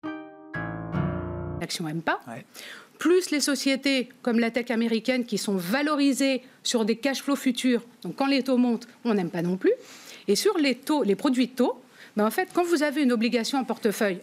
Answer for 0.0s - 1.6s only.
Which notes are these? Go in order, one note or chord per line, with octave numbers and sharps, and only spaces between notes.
D#4 G4 G5
A1 C4 G#6 B6
A#1 F2 D3 F#3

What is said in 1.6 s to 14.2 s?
actions n'aiment pas plus les sociétés comme la tech américaine qui sont valorisées sur des cash flows futurs. Donc quand les taux montent, on n'aime pas non plus. Et sur les taux, les produits de taux, ben en fait, quand vous avez une obligation en portefeuille